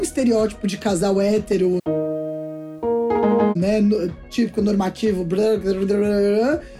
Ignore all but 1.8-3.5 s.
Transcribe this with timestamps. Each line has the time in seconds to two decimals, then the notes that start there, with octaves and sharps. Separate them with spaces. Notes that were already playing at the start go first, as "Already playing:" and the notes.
1.86 D#3 D#4
2.83 A#3 A#4
3.10 G#4
3.15 A#3 A#4
3.23 G#3 G#4
3.31 A#3 A#4
3.39 G#3 G#4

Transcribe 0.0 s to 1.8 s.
estereótipo de casal hétero,